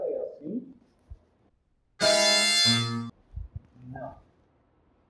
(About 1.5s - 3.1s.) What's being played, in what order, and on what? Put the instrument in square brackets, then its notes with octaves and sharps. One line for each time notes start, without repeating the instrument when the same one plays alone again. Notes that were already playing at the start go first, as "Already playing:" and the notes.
[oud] G3 G#3 E4 [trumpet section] G4 A4 F5
[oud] A#2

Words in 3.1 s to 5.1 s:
Não.